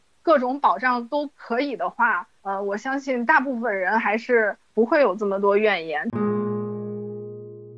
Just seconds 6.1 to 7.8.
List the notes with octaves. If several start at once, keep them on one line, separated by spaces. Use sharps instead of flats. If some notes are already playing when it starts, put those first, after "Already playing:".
A#2 G#3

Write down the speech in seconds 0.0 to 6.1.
各种保障都可以的话，呃，我相信大部分人还是不会有这么多怨言。